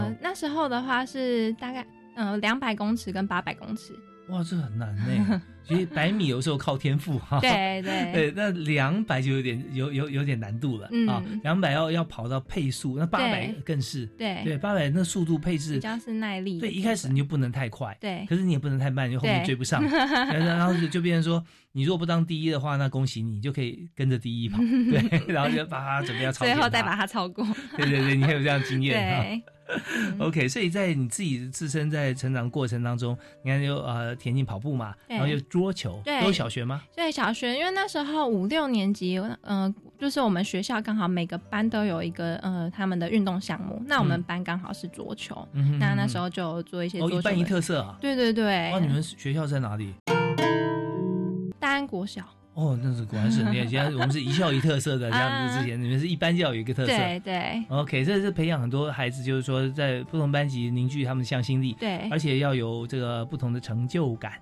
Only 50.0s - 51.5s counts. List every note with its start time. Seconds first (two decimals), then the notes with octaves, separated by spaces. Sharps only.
50.07 B2 D3 D#3 F3 A#4
50.38 D#4 E4 A4
50.92 E3 F#3 F#4